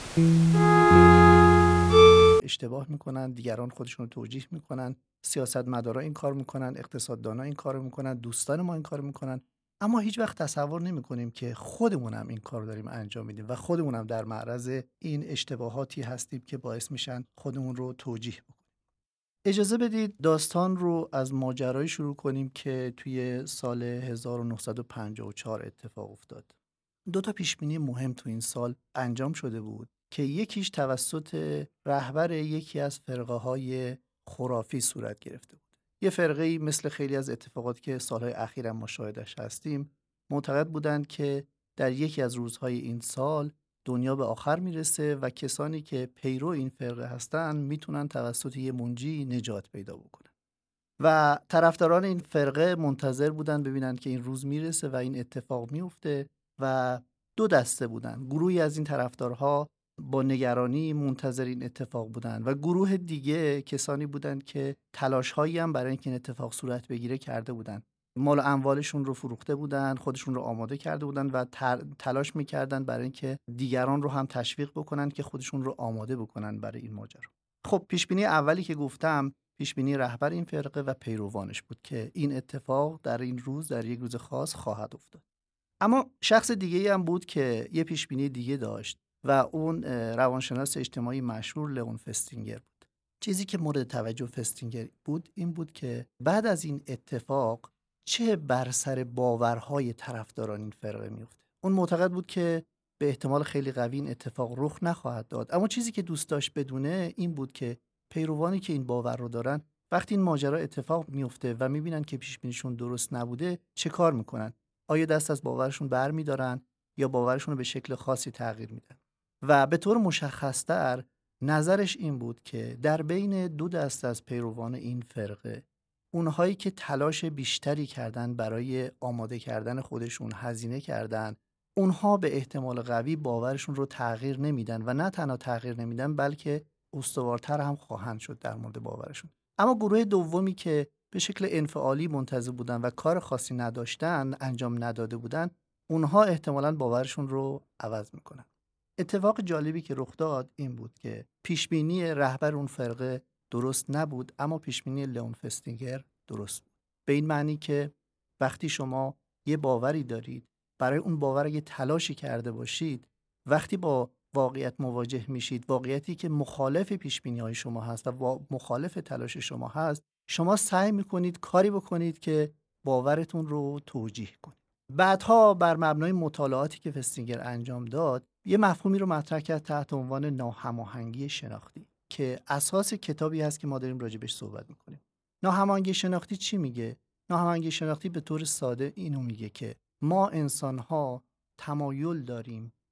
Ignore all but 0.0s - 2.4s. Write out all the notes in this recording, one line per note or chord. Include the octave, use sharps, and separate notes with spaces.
E3
F4 G#4
F2 F3
A4 D6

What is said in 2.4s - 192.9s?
اشتباه می‌کنن دیگران خودشون رو توجیه می‌کنن سیاستمدارا این کار می‌کنن اقتصاددانا این کار می‌کنن دوستان ما این کار می‌کنن. اما هیچ وقت تصور نمی کنیم که خودمون هم این کار داریم انجام میدیم و خودمون هم در معرض این اشتباهاتی هستیم که باعث میشن خودمون رو توجیه بکنیم اجازه بدید داستان رو از ماجرایی شروع کنیم که توی سال 1954 اتفاق افتاد. دو تا پیشبینی مهم تو این سال انجام شده بود که یکیش توسط رهبر یکی از فرقه های خرافی صورت گرفته بود. یه فرقه مثل خیلی از اتفاقاتی که سالهای اخیرا مشاهدش هستیم معتقد بودند که در یکی از روزهای این سال دنیا به آخر می‌رسه و کسانی که پیرو این فرقه هستن می‌تونن توسط یه منجی نجات پیدا بکنن. و طرفداران این فرقه منتظر بودن ببینن که این روز می‌رسه و این اتفاق میفته و دو دسته بودن گروهی از این طرفدارها با نگرانی منتظر این اتفاق بودن و گروه دیگه کسانی بودند که تلاش هایی هم برای اینکه این اتفاق صورت بگیره کرده بودند مال و اموالشون رو فروخته بودن خودشون رو آماده کرده بودن و تلاش می‌کردن برای اینکه دیگران رو هم تشویق بکنن که خودشون رو آماده بکنن برای این ماجرا. خب پیش بینی اولی که گفتم پیش بینی رهبر این فرقه و پیروانش بود که این اتفاق در این روز در یک روز خاص خواهد افتاد. اما شخص دیگه هم بود که یه پیش بینی دیگه داشت. و اون روانشناس اجتماعی مشهور لئون فستینگر بود. چیزی که مورد توجه فستینگر بود این بود که بعد از این اتفاق چه بر سر باورهای طرفداران این فرقه میفته اون معتقد بود که به احتمال خیلی قوی این اتفاق رخ نخواهد داد. اما چیزی که دوست داشت بدونه این بود که پیروانی که این باور رو دارن وقتی این ماجرا اتفاق میفته و می‌بینن که پیش بینیشون درست نبوده چه کار می‌کنن؟ آیا دست از باورشون برمیدارن یا باورشون رو به شکل خاصی تغییر میدن؟ و به طور مشخصتر نظرش این بود که در بین دو دست از پیروان این فرقه اونهایی که تلاش بیشتری کردن برای آماده کردن خودشون هزینه کردن اونها به احتمال قوی باورشون رو تغییر نمیدن و نه تنها تغییر نمیدن بلکه استوارتر هم خواهند شد در مورد باورشون. اما گروه دومی که به شکل انفعالی منتظر بودن و کار خاصی نداشتن انجام نداده بودن اونها احتمالا باورشون رو عوض می‌کنن. اتفاق جالبی که رخ داد این بود که پیشبینی رهبر اون فرقه درست نبود اما پیشبینی لئون فستینگر درست بود. به این معنی که وقتی شما یه باوری دارید برای اون باور یه تلاشی کرده باشید وقتی با واقعیت مواجه میشید واقعیتی که مخالف پیش های شما هست و مخالف تلاش شما هست شما سعی می‌کنید کاری بکنید که باورتون رو توجیه کنید. بعدها بر مبنای مطالعاتی که فستینگر انجام داد یه مفهومی رو مطرح کرد تحت عنوان ناهماهنگی شناختی که اساس کتابی هست که ما داریم راجبش صحبت می‌کنیم. ناهماهنگی شناختی چی میگه؟ ناهماهنگی شناختی به طور ساده اینو میگه که ما انسانها تمایل داریم